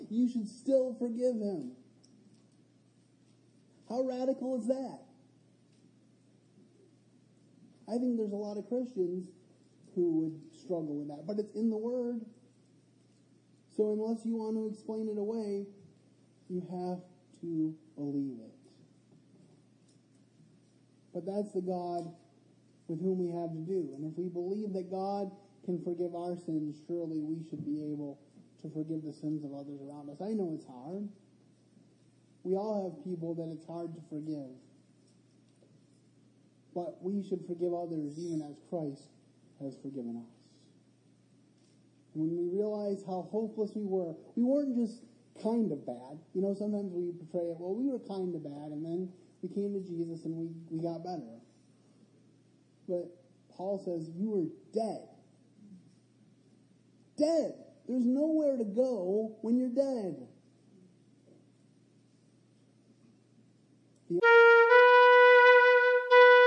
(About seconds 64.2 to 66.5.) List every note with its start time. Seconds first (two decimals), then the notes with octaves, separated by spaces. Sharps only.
64.22 A#4
64.69 B4
66.10 B4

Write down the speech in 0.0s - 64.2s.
you should still forgive him. How radical is that? I think there's a lot of Christians who would struggle with that, but it's in the Word. So unless you want to explain it away, you have to believe it. But that's the God with whom we have to do. And if we believe that God can forgive our sins, surely we should be able to forgive the sins of others around us. I know it's hard. We all have people that it's hard to forgive. But we should forgive others even as Christ has forgiven us. And when we realize how hopeless we were, we weren't just kind of bad. You know, sometimes we portray it, well, we were kind of bad, and then we came to Jesus and we, we got better. But Paul says, you were dead. Dead. There's nowhere to go when you're dead. The